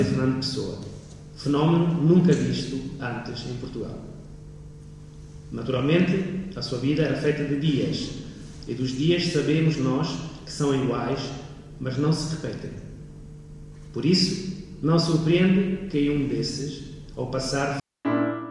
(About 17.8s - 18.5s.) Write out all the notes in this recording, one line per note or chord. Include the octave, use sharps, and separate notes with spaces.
A#2 D4 E4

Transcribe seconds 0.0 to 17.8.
Fernando Pessoa. Fenómeno nunca visto antes em Portugal. Naturalmente, a sua vida era feita de dias. E dos dias sabemos nós que são iguais, mas não se repetem. Por isso, não surpreende que um desses, ao passar